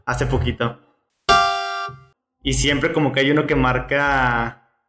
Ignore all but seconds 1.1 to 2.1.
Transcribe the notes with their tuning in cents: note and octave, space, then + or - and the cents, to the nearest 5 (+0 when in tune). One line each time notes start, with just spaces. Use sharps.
G4 +0 F5 -10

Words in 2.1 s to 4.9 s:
Y siempre como que hay uno que marca